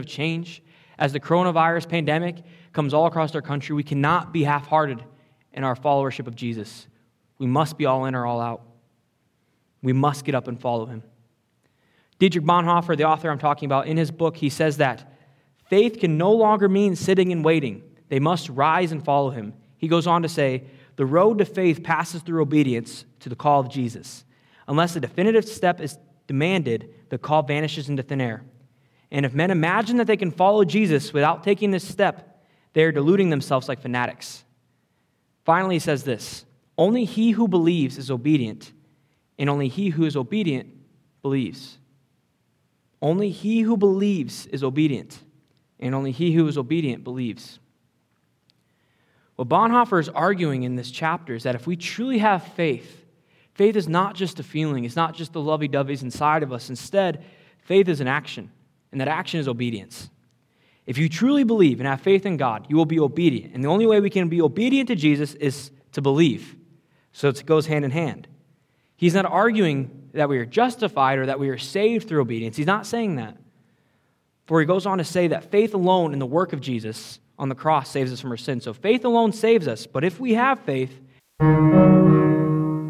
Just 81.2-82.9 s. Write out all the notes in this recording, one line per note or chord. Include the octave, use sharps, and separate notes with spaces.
D#3
F#3
D#3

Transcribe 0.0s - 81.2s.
change, as the coronavirus pandemic comes all across our country, we cannot be half hearted in our followership of Jesus. We must be all in or all out. We must get up and follow him. Dietrich Bonhoeffer, the author I'm talking about, in his book, he says that faith can no longer mean sitting and waiting. They must rise and follow him. He goes on to say, the road to faith passes through obedience to the call of Jesus. Unless a definitive step is demanded, the call vanishes into thin air. And if men imagine that they can follow Jesus without taking this step, they are deluding themselves like fanatics. Finally, he says this Only he who believes is obedient, and only he who is obedient believes. Only he who believes is obedient, and only he who is obedient believes. What Bonhoeffer is arguing in this chapter is that if we truly have faith, faith is not just a feeling, it's not just the lovey doveys inside of us. Instead, faith is an action, and that action is obedience. If you truly believe and have faith in God, you will be obedient. And the only way we can be obedient to Jesus is to believe. So it goes hand in hand. He's not arguing that we are justified or that we are saved through obedience. He's not saying that. For he goes on to say that faith alone in the work of Jesus on the cross saves us from our sins. So faith alone saves us. But if we have faith,